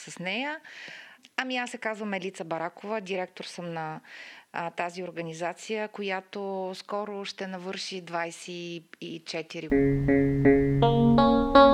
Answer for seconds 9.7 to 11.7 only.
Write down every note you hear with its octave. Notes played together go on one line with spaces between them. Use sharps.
C#3
C#3
C#3
A#3
C#4
C#4